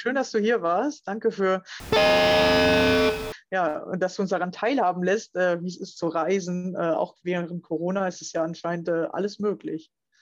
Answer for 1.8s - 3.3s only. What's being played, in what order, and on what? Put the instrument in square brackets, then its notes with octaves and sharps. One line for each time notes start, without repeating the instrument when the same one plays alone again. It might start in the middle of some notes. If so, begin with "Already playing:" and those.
[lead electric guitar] A4 D#5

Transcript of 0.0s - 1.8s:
Schön, dass du hier warst. Danke für,